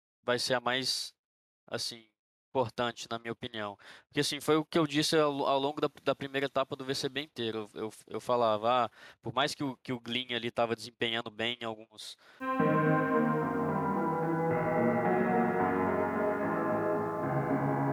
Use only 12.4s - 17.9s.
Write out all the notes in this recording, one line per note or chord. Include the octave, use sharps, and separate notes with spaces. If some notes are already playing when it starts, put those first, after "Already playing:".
Already playing: C4
D#3
C4
A#3
F#2
G3
E3
E3
B1
A#2
F#3
A#3
F#2
G#3
G#3
A1
A1
A1
C#2
C#3